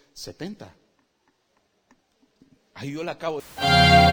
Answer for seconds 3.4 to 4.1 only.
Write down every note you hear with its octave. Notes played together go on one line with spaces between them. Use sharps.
E2 C#3 F3 F5 G5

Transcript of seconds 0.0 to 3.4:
70. Ay, yo la acabo